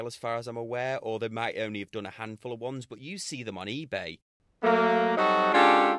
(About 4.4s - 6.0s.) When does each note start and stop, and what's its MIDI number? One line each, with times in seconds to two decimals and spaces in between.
4.63 5.16 54
4.63 5.16 57
4.63 5.16 58
5.17 5.52 54
5.17 5.52 55
5.17 5.52 60
5.17 5.52 63
5.17 5.52 66
5.17 5.52 69
5.54 5.93 56
5.54 5.93 61
5.54 5.93 62
5.54 5.93 65
5.54 5.93 67
5.54 5.93 69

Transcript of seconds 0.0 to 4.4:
as far as I'm aware or they might only have done a handful of ones but you see them on eBay.